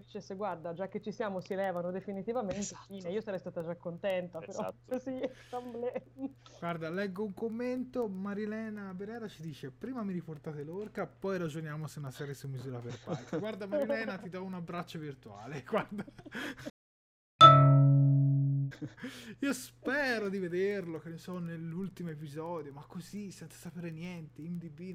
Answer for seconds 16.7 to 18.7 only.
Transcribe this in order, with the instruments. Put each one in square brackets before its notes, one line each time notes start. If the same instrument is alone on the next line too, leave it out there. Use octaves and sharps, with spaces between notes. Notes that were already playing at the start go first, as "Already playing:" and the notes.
[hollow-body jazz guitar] C#3 D#5 E5 [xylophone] E6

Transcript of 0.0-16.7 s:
che dicesse guarda, già che ci siamo si levano definitivamente, esatto. fine, io sarei stata già contenta, però esatto. così, Guarda, leggo un commento, Marilena Berera ci dice prima mi riportate l'orca, poi ragioniamo se una serie su misura per Pike. Guarda Marilena, ti do un abbraccio virtuale, guarda.